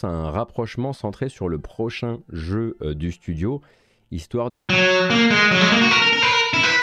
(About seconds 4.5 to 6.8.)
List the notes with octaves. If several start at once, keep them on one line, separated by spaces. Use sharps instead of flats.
F#3
A#3
G#3
F#3
G#3
A#3
F#4
A#4
A#4
A#4
B4
A#4
E4
B4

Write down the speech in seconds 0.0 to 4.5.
à un rapprochement centré sur le prochain jeu euh, du studio histoire